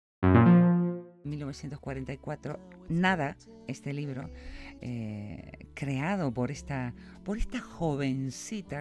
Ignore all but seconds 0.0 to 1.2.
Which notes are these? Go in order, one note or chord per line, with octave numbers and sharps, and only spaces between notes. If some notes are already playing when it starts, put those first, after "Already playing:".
F#2
A#2
F3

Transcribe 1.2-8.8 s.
1944, Nada, este libro, eh, creado por esta, por esta jovencita,